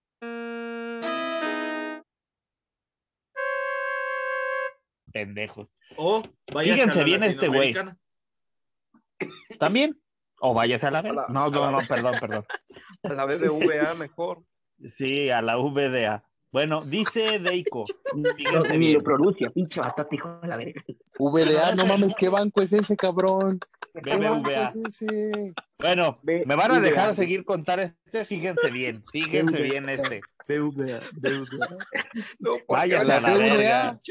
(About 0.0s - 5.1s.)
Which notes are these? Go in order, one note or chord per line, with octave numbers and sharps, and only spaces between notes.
A#3
C4 E4 D#5 E5
B3 D#4 G#4
C5 C#5